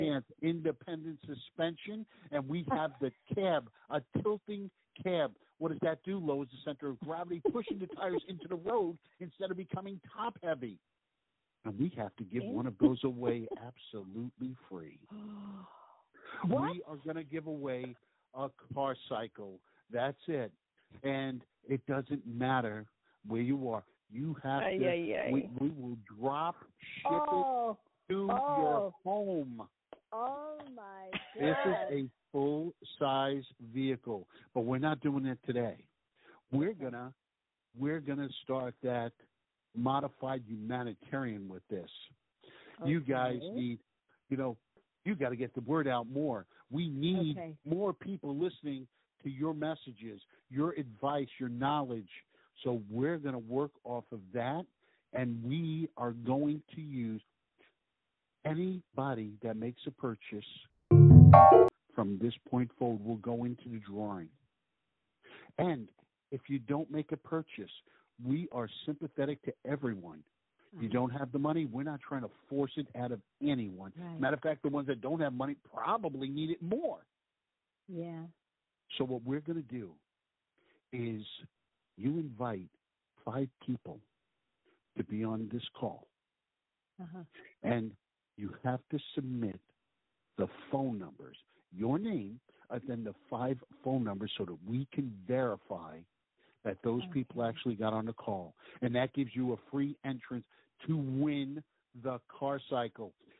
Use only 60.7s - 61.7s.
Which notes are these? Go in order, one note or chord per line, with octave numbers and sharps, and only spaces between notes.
A2 D3 F4
E2 G#2 D3
D5 D#5 F5 G5 A5 C#6
F4 F#4 A4 A#4 E5